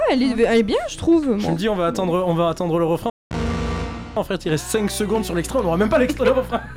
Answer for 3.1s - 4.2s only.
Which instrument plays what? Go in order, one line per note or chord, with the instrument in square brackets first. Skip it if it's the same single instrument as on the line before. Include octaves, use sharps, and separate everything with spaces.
[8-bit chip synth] A#1 E2 A#3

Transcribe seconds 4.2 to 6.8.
En fait, il reste 5 secondes sur l'extrait. On n'aura même pas l'extrait, le refrain.